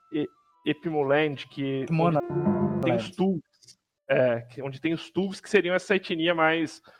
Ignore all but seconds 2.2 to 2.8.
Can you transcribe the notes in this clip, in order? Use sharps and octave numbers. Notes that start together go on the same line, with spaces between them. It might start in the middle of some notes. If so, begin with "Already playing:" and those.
Already playing: F4
D3 F3
G2
F3